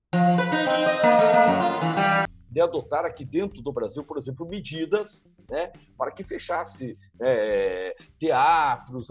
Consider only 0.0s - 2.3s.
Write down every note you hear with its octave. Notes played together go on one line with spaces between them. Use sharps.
F3
B4
D#4
C4
D#5
A#3
A3
A#3
F#2
F4
E3
G3